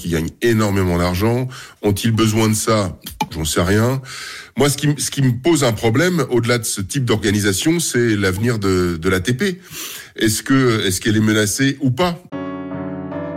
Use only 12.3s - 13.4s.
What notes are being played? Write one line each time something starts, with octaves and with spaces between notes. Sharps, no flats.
F#2 D3 F#3 C#4
F#2 D3 F#3
F#2 E3 D4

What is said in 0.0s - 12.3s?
qui gagnent énormément d'argent. Ont-ils besoin de ça? J'en sais rien. Moi, ce qui, ce qui me pose un problème, au-delà de ce type d'organisation, c'est l'avenir de, de l'ATP. Est-ce que, est-ce qu'elle est menacée ou pas?